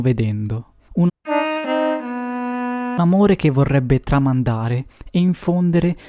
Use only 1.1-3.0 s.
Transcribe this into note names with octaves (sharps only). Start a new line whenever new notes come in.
D4 D#4
C4 D#4
B3